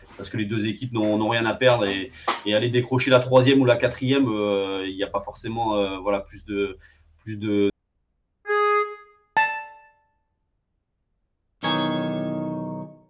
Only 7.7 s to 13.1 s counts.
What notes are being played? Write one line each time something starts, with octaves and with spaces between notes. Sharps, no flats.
G#4
A5
B1 E2 D#3 D#4 C#5 G#5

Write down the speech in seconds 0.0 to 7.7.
parce que les deux équipes n'ont rien à perdre et, aller décrocher la troisième ou la quatrième, euh, il n'y a pas forcément euh, voilà, plus, de, plus